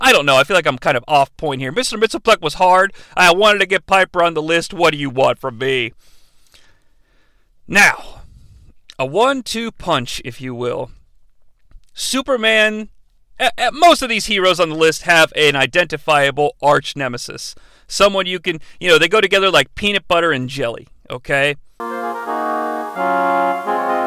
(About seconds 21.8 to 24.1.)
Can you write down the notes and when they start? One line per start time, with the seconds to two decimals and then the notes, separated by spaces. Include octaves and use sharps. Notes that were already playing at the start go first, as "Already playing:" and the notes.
Already playing: A#3 F4
21.91 C5
22.02 G#4
22.14 A#4
22.26 A#3 D#4 F#4 G#4
22.95 F#3 C#4 F4 F5
23.66 G#3 C4 F4 G#4
23.77 C#5
23.89 D#5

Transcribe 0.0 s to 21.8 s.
I don't know. I feel like I'm kind of off point here. Mr. Mxyzptlk was hard. I wanted to get Piper on the list. What do you want from me? Now, a one-two punch, if you will. Superman most of these heroes on the list have an identifiable arch nemesis. Someone you can, you know, they go together like peanut butter and jelly, okay?